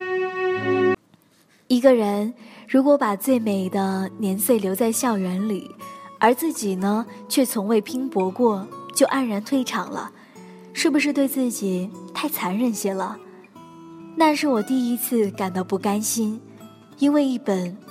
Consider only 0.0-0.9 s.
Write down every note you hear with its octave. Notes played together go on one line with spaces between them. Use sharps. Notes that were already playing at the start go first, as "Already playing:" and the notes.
Already playing: F#4
A2 G#3 C#4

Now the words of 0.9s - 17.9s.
一个人如果把最美的年岁留在校园里，而自己呢却从未拼搏过，就黯然退场了。是不是对自己太残忍些了？那是我第一次感到不甘心，因为一本